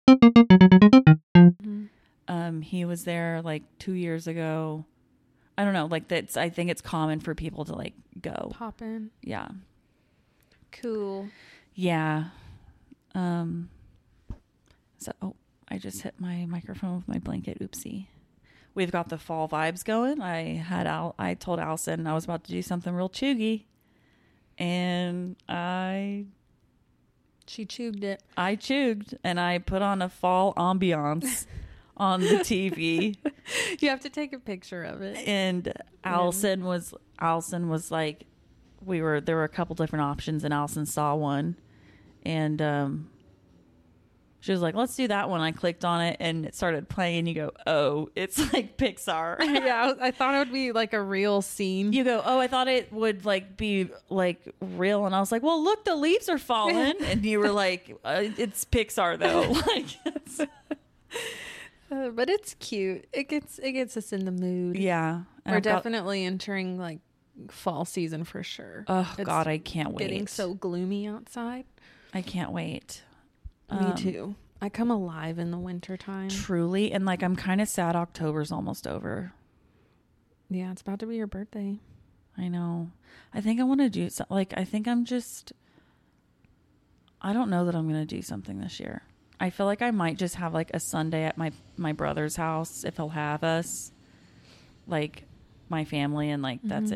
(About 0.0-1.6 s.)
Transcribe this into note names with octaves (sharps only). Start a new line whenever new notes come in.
C4
A#3
A#3
F#3
F#3
F#3
G#3
C4
D#3
F3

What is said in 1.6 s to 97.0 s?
Mm-hmm. Um he was there like 2 years ago. I don't know, like that's I think it's common for people to like go. Pop in. Yeah. Cool. Yeah. Um so oh, I just hit my microphone with my blanket. Oopsie. We've got the fall vibes going. I had Al I told Allison I was about to do something real chuggy. And I She chewed it. I chuged and I put on a fall ambiance on the TV. You have to take a picture of it. and Allison was Allison was like we were there were a couple different options and Allison saw one and um she was like let's do that one I clicked on it and it started playing and you go oh it's like Pixar yeah, I, I thought it would be like a real scene. you go oh I thought it would like be like real and I was like well look the leaves are falling and you were like uh, it's Pixar though like it's- Uh, but it's cute. It gets it gets us in the mood. yeah We're I've got- definitely entering like fall season for sure. oh It's god I can't wait getting so gloomy outside. I can't wait Me Um, too. I come alive in the winter time. Truly, and like I'm kind of sad October's almost over. Yeah, it's about to be your birthday. I know. I think I want to do so, like I think I'm just I don't know that I'm going to do something this year. I feel like I might just have like a Sunday at my my brother's house if he'll have us. Like my family and like that's Mhm.